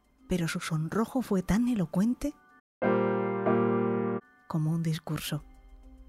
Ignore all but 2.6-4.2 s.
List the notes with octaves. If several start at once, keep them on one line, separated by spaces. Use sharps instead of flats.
A#2 G3 A#3 C5
A#2 G3 A#3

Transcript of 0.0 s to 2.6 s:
pero su sonrojo fue tan elocuente